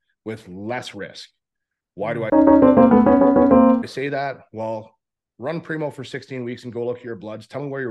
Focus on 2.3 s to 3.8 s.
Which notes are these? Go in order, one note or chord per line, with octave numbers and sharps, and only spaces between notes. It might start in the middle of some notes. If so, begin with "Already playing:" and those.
C#4 D#4
C#4 D#4
C4 D4
A#3 C4
A3 B3
B3 C#4
B3 C#4
B3 C#4
A#3 C4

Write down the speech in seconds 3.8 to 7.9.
i say that well run primo for 16 weeks and go look at your bloods tell me where your